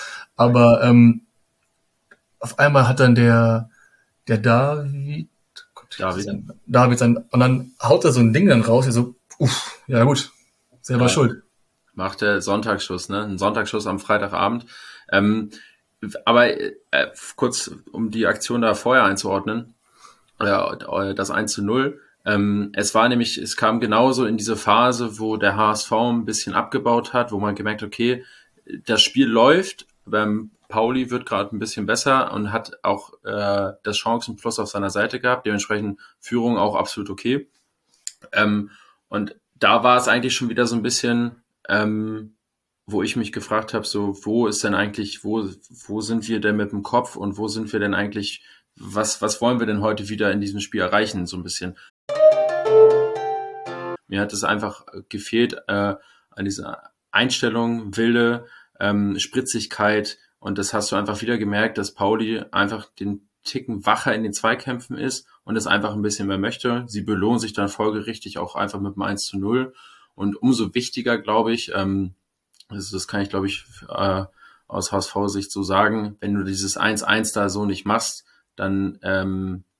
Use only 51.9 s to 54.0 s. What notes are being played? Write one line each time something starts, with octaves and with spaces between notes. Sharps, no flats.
D5
D#4 D#5
G4 G5
F4 F5
C3 G3 A3 A4
F4 F5
G4 G5
C3 F3 A3 F4 F5